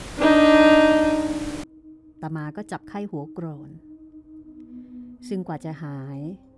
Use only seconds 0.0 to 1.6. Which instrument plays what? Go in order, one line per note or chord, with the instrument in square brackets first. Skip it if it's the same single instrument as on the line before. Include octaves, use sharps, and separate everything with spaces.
[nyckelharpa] D4 D#4